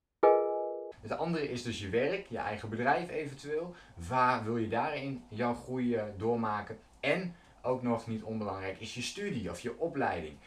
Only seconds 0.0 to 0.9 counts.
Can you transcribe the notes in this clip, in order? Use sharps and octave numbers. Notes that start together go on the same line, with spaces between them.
F4 G#4 A#4 B4 D#5 G#5